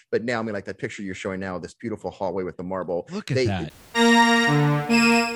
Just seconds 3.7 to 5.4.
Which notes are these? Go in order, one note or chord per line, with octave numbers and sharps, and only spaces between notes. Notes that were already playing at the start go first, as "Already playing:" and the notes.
A#3 A#5 A#6
D3
A#3 D#7 E7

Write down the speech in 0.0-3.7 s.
But now, I mean, like that picture you're showing now, this beautiful hallway with the marble. Look at they, that.